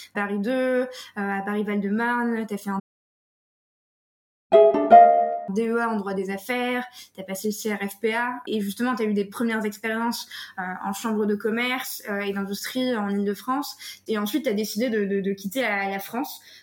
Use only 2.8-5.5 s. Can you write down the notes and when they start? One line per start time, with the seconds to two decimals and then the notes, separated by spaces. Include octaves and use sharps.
4.52 G#4 E5 G#5
4.74 D4 A4
4.90 A#4 D#5 F5